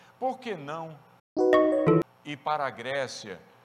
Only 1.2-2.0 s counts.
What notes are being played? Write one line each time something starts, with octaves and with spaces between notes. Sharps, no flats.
D#4 F#4 B4
D#5 C#6
C#5
D#3 E3 F4 A4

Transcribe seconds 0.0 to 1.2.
por que não